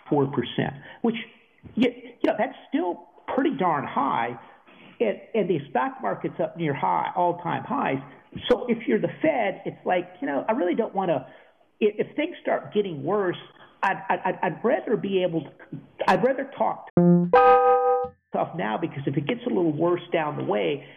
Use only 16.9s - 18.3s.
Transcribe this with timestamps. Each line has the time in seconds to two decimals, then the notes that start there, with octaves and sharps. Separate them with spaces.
16.97 F3
17.33 B4 G5 D#6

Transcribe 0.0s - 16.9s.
4%, which, you, you know, that's still pretty darn high and, and the stock market's up near high all time highs. So if you're the Fed, it's like you know I really don't want to. If, if things start getting worse, I'd, I'd, I'd rather be able to, I'd rather talk